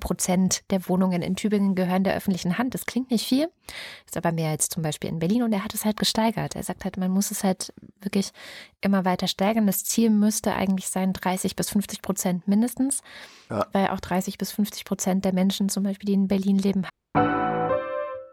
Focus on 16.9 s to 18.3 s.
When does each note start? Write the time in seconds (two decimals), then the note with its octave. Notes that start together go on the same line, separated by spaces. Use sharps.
17.15 A1 D4 B4 F#5 E6
17.69 C5 D5